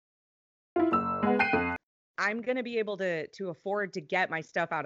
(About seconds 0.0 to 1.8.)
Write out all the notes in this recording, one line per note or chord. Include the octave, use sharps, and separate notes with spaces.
E4 F4
F#1 E6
G#3 B3
G5 F#6 C7 D#7
F2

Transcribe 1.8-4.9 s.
I'm going to be able to to afford to get my stuff out